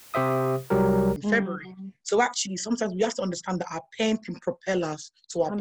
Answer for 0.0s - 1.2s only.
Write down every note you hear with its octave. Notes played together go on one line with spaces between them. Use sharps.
C3 G4 C5 E5 D#6
C2 F#3 G3 G4 A#4